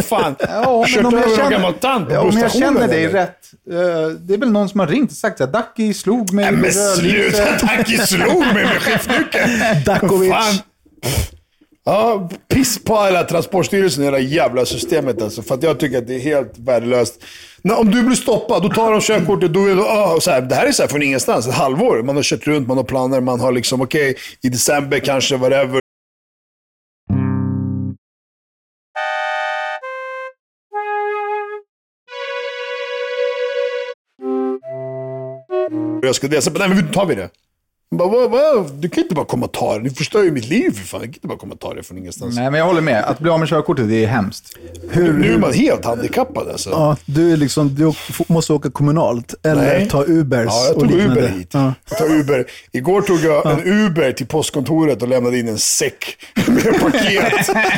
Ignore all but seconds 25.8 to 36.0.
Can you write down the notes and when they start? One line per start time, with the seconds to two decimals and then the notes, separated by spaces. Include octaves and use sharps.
27.10 G2 C3
28.96 D#5 F#5 G5 A5
29.82 C5
30.72 G#4
32.07 B4 C#5
34.21 C4 G4
34.64 C3 E5
35.51 F#4 D#5
35.70 A#2 D#4